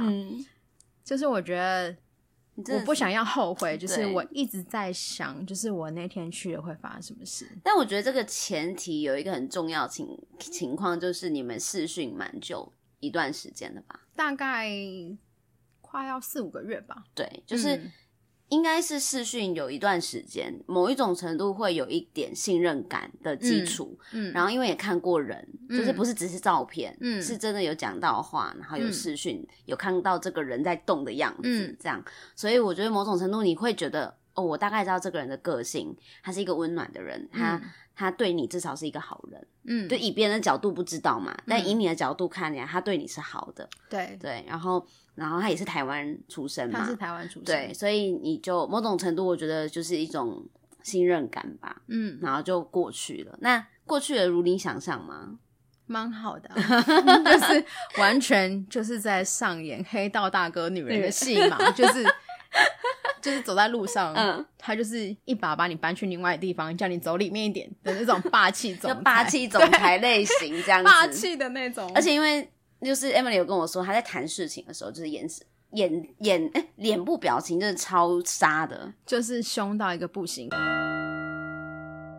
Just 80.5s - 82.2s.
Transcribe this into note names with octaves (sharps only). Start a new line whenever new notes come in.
D#2 E5 F6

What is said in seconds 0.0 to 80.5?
嗯，就是我觉得。我不想要后悔， 就是我一直在想，就是我那天去了会发生什么事。但我觉得这个前提有一个很重要情情况，就是你们试训蛮久一段时间的吧？大概快要四五个月吧。对，就是。嗯应该是试训有一段时间，某一种程度会有一点信任感的基础，嗯，嗯，然后因为也看过人，嗯、就是不是只是照片，嗯，是真的有讲到话，然后有试训，嗯、有看到这个人在动的样子，嗯，这样，所以我觉得某种程度你会觉得，哦，我大概知道这个人的个性，他是一个温暖的人，他。嗯。他对你至少是一个好人，嗯，就以别人的角度不知道嘛，嗯、但以你的角度看起来，他对你是好的，对。对，然后然后他也是台湾出生嘛，他是台湾出生，对，所以你就某种程度，我觉得就是一种信任感吧，嗯，然后就过去了。那过去的如你想象吗？蛮好的、啊，就是完全就是在上演黑道大哥女人的戏嘛， 就是。就是走在路上，嗯，他就是一把把你搬去另外的地方，叫你走里面一点的那种霸气总裁，霸气总裁类型这样子， 霸气的那种。而且因为 就是 Emily 有跟我说，他在谈事情的时候，就是眼神、眼眼哎脸部表情就是超杀的，就是凶到一个不行。